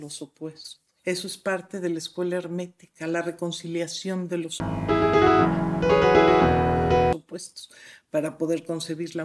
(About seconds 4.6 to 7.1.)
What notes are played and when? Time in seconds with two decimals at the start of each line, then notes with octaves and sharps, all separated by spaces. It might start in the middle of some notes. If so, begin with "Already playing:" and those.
Already playing: G#1 F#2 E3
4.88 E4 G#4
5.02 E4 G#4
5.13 E4 G#4
5.22 F#4
5.26 E4 G#4
5.39 F#1 F#2 E3
5.82 B4
5.89 G#4 C#5
6.02 F#4 B4
6.15 E4 G#4
6.28 F#4
6.40 E1 E2 C#3 F#4 B4
6.90 F#4 B4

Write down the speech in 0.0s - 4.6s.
los opuestos. Eso es parte de la escuela hermética, la reconciliación de los